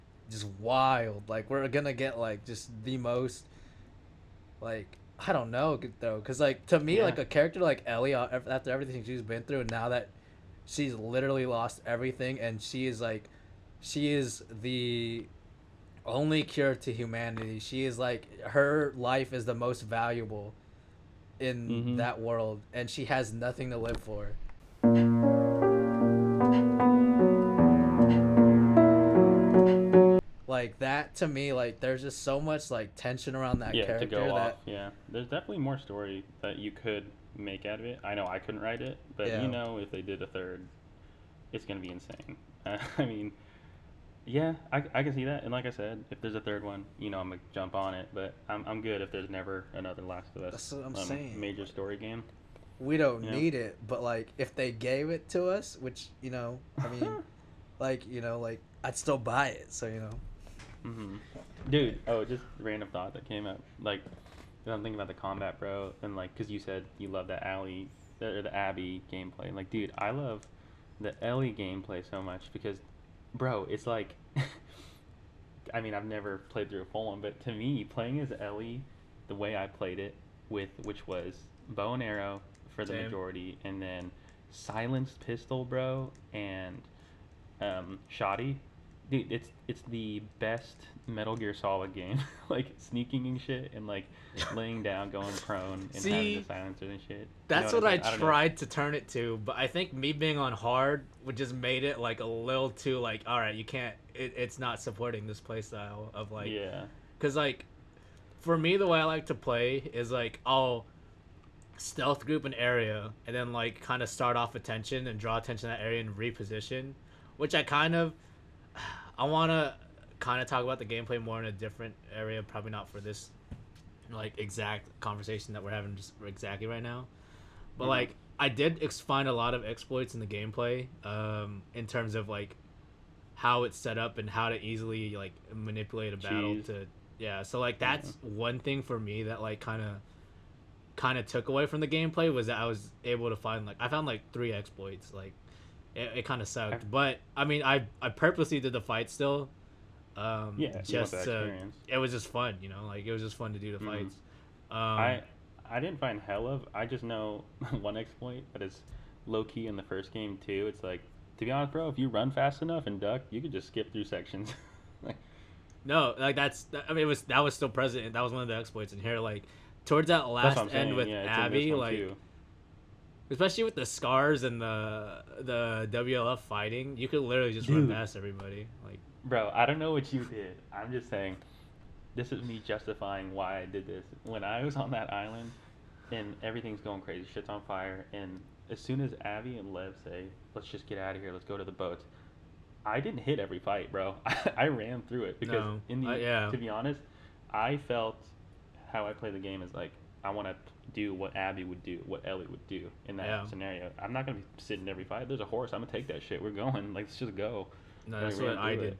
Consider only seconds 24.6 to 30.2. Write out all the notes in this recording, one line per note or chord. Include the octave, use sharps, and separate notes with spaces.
A#2
C#4
G4
A#2
B3
B3
F#3
E2
A#2
A#2
E4
F#3
F#3
F#3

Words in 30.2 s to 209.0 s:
Like that to me like there's just so much like tension around that yeah, character to go that off. Yeah, there's definitely more story that you could make out of it. I know I couldn't write it, but Yeah. you know, if they did a third, it's gonna be insane. I mean, yeah, I, I can see that. And like I said, if there's a third one, you know, I'm gonna jump on it. But I'm I'm good if there's never another Last of Us That's what I'm um, saying. major story game. we don't Yeah. need it, but like if they gave it to us, which, you know, I mean like, you know, like I'd still buy it, so you know. hmm Dude, oh, just random thought that came up. Like, I'm thinking about the combat, bro, and like, cause you said you love that Alley or the Abby gameplay. Like, dude, I love the Ellie gameplay so much because, bro, it's like, I mean, I've never played through a full one, but to me, playing as Ellie, the way I played it, with which was bow and arrow for the Same. majority, and then silenced pistol, bro, and um, shoddy. Dude, it's it's the best Metal Gear Solid game. like sneaking and shit, and like laying down, going prone, and having the silencer and shit. You That's know what I, mean? don't know. tried to turn it to, but I think me being on hard would just made it like a little too like, all right, you can't. It, it's not supporting this playstyle of like, yeah. Cause like, for me, the way I like to play is like I'll stealth group an area and then like kind of start off attention and draw attention to that area and reposition, which I kind of I want to kind of talk about the gameplay more in a different area, probably not for this like exact conversation that we're having just exactly right now. But Mhm. like I did ex- find a lot of exploits in the gameplay um, in terms of like how it's set up and how to easily like manipulate a battle to yeah. So like that's one thing for me that like kind of kind of took away from the gameplay was that I was able to find like I found like three exploits like it, it kind of sucked but I mean I I purposely did the fight still um Yeah, just to, it was just fun you know like it was just fun to do the Mhm. fights um I I didn't find hell of. I just know one exploit that is low key in the first game too. It's like to be honest, bro, if you run fast enough and duck, you could just skip through sections. like, No, like that's. that- I mean, it was that was still present. That was one of the exploits in here. Like towards that last end with yeah, it's in this Abby, like too. Especially with the scars and the the WLF fighting, you could literally just run Dude. past everybody. Like Bro, I don't know what you did. I'm just saying, this is me justifying why I did this. When I was on that island and everything's going crazy, shit's on fire, and as soon as Abby and Lev say, let's just get out of here, let's go to the boats, I didn't hit every fight, bro. I ran through it because, No, in the, uh, yeah. to be honest, I felt how I play the game is like, I want to do what Abby would do, what Ellie would do in that Yeah. scenario. I'm not going to be sitting every fight. There's a horse. I'm going to take that shit. We're going. Like, let's just go. no, that's what I did it.